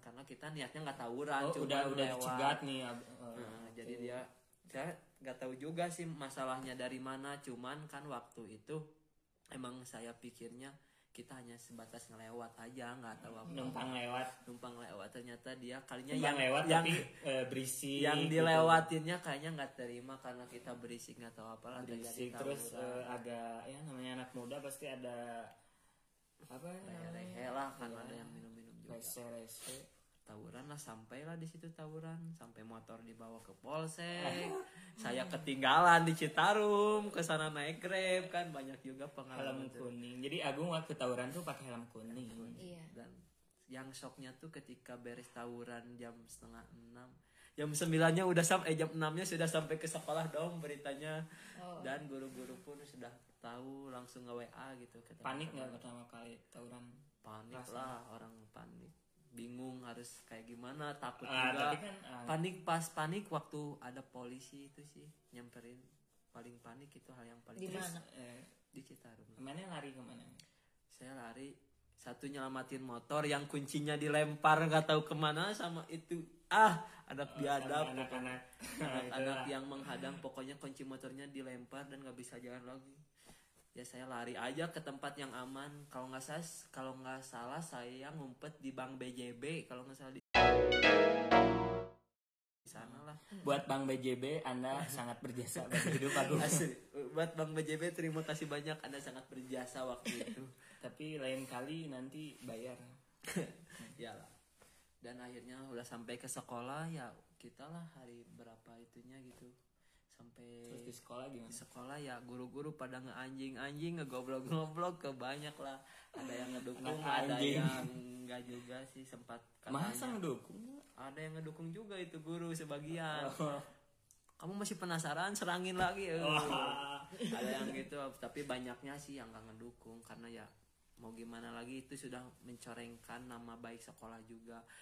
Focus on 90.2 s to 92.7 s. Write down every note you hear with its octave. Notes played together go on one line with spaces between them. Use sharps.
B1 A#2 F#3 B3 E5 G#5
F#5
G#2 E3 A#3 D#4 E5 G#5
A#1 A#2 F#3 A#3 E4